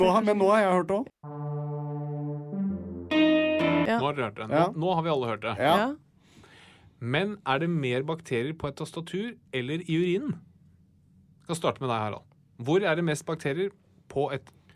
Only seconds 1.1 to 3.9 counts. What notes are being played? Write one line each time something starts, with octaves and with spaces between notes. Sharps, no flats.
D3
G3
F2
D#4
E3 D4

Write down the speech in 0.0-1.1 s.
nå har, men nå har jeg hørt det òg.